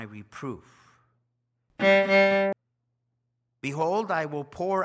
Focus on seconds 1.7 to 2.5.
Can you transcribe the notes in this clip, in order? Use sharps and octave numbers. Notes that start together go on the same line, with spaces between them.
G3
G3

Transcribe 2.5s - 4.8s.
Behold, I will pour